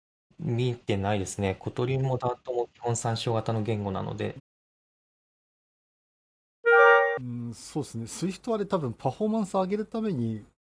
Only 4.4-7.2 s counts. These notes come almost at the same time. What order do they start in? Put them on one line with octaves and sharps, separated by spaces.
A#4 G5 D6 C#5 A#5